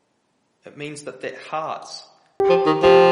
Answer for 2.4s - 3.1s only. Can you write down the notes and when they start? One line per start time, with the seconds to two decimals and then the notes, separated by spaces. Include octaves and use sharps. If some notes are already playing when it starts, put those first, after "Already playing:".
Already playing: G4
2.49 F3
2.66 D#3
2.83 F3 G4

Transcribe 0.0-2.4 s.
it means that their hearts